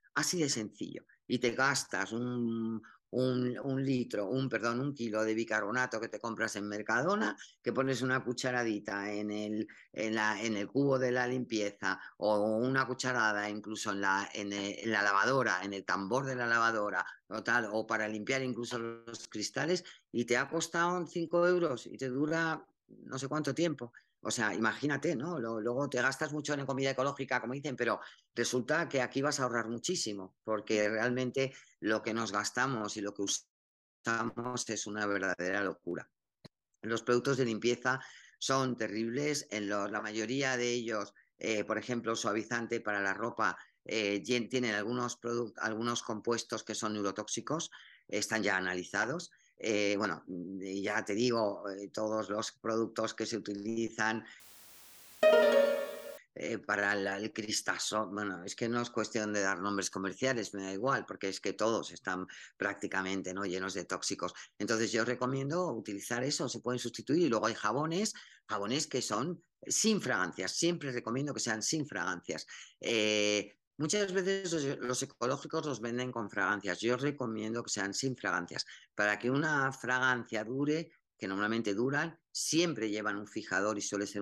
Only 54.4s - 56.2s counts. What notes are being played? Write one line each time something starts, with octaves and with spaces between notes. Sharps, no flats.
D#5
A#4
D5
C#5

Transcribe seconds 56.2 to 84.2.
eh, para el, cristazo, bueno, es que no es cuestión de dar nombres comerciales, me da igual, porque es que todos están prácticamente ¿no? llenos de tóxicos. Entonces yo recomiendo utilizar eso, se pueden sustituir. Y luego hay jabones, jabones que son sin fragancias, siempre recomiendo que sean sin fragancias. Muchas veces los, ecológicos los venden con fragancias. Yo recomiendo que sean sin fragancias. Para que una fragancia dure, que normalmente duran, siempre llevan un fijador y suele ser